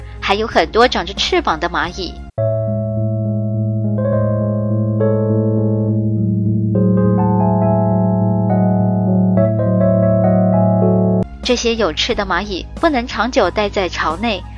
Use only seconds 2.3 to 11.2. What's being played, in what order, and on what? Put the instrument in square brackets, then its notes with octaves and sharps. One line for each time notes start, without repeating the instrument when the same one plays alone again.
[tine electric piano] A2 C#5 E5
G#3
A2
G#3
A2
G#3
C5
C#5
A2 C5 D#5
G#3
A2
G#3 A4 C#5
A2
G#3
A2
F#3
A2
F#3 G#4 C5
G#4 C5
A2
F#5 A5
F#3
E5 G#5
A2 E5 G#5
F#3
A2
F#3 D#5 F#5
A2
F#3
A2 C#5 E5
C5 D#5
F#3
C#5 E5
A2
C#5 E5
F#3 D#5 F#5
A2 E5 G#5
F#3 F#4 A4